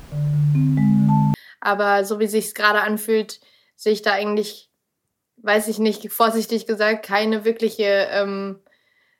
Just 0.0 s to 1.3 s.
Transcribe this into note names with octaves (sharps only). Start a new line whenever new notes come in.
D3
D3
C4
G#3
D3
A5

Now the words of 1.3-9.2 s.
Aber so wie sich's gerade anfühlt, sehe ich da eigentlich, weiß ich nicht, vorsichtig gesagt, keine wirkliche ähm,